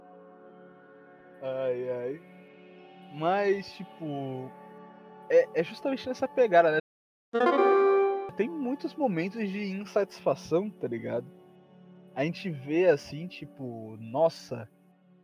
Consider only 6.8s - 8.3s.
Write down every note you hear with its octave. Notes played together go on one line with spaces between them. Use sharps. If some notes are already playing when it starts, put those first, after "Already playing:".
A#3
B3
F4
C#4
G4